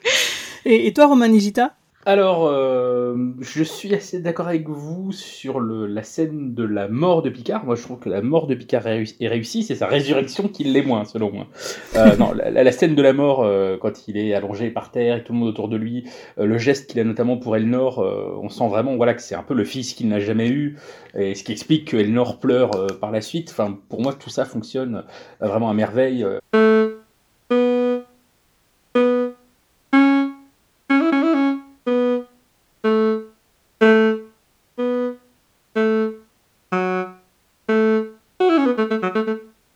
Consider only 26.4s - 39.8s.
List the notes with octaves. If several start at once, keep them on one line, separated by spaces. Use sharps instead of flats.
A3
B3
B3
C#4
C#4
E4
C#4
E4
C#4
B3
A3
A3
B3
A3
F#3
A3
F#4
E4
C#4
B3
A3
A3
F#3
A3
A3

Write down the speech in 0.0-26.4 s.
et, et, toi, Romanigita alors, euh, je suis assez d'accord avec vous sur le, la scène de la mort de Picard. Moi, je trouve que la mort de Picard est réussie, c'est sa résurrection qui l'est moins, selon moi. Euh, non, la, scène de la mort, euh, quand il est allongé par terre et tout le monde autour de lui, le geste qu'il a notamment pour Elnor, on sent vraiment voilà, que c'est un peu le fils qu'il n'a jamais eu, et ce qui explique que Elnor pleure par la suite. Enfin, pour moi, tout ça fonctionne vraiment à merveille,